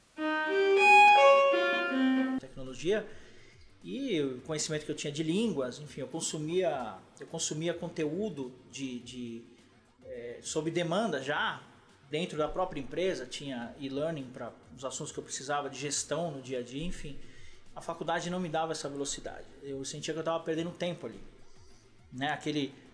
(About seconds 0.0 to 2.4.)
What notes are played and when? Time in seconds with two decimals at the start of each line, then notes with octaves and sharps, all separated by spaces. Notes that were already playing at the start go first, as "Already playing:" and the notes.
0.18 D#4
0.49 G4
0.78 G#5
1.17 C#5
1.52 F4
1.89 C4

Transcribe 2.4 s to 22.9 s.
tecnologia, e o conhecimento que eu tinha de línguas, enfim, eu consumia, eu consumia conteúdo de, de é, sob demanda já dentro da própria empresa, tinha e-learning para os assuntos que eu precisava de gestão no dia a dia, enfim. A faculdade não me dava essa velocidade. Eu sentia que eu estava perdendo tempo ali. Né? Aquele